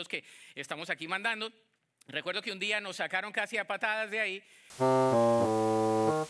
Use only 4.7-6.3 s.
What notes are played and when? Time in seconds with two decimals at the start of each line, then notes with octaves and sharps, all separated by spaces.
4.80 C3
5.11 A#2
5.39 G2
5.43 A2
6.06 D#3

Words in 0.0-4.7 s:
los que estamos aquí mandando. Recuerdo que un día nos sacaron casi a patadas de ahí